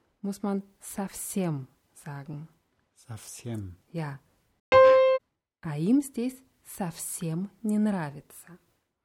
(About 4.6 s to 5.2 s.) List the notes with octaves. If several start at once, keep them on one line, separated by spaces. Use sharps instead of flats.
C5